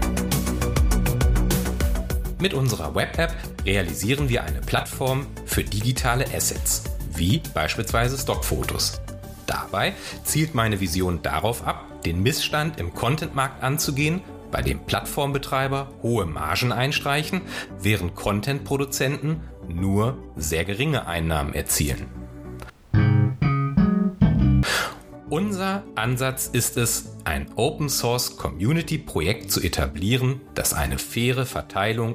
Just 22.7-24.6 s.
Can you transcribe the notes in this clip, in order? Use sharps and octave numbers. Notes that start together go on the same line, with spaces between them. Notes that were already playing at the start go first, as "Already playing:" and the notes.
G#2 C3
C#3
F#3 G#3
D#1 A3
C2 D4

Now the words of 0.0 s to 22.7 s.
Mit unserer Web-App realisieren wir eine Plattform für digitale Assets, wie beispielsweise Stockfotos. Dabei zielt meine Vision darauf ab, den Missstand im Contentmarkt anzugehen bei dem Plattformbetreiber hohe Margen einstreichen, während Content-Produzenten nur sehr geringe Einnahmen erzielen.